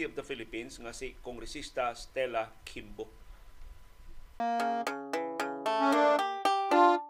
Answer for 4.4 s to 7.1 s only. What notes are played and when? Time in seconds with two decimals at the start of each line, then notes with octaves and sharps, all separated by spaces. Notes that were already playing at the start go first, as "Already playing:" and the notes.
Already playing: A#3
4.60 C#3
4.87 C#3
5.13 E3
5.40 C#3
5.66 A3
5.80 C#4
5.92 A#3 D4
6.19 G4
6.45 G4
6.71 D4 F4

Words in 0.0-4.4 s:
of the Philippines nga si Kongresista Stella Kimbo.